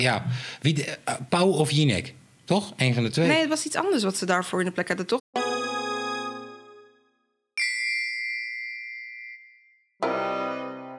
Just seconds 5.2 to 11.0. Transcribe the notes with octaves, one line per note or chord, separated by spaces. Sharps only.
A#2 B3 C4 G#4 D#6 G#6
B6 C7 D7
C3 G3 E4 F4 A#4 B4 D#5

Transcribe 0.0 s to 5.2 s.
Ja, wie de, eh, Pauw of Jinek? Toch? Een van de twee. Nee, het was iets anders wat ze daarvoor in de plek hadden, toch?